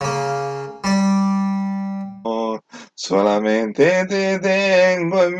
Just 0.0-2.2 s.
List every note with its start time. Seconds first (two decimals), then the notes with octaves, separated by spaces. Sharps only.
0.01 C#3 A#3
0.84 G3 D5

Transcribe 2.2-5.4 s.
Solamente te tengo en